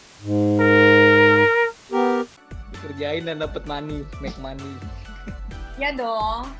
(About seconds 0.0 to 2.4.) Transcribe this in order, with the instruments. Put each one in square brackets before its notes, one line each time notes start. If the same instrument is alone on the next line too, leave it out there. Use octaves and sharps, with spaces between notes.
[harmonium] G#2
[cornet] A#4
[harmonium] B3 G4 A#4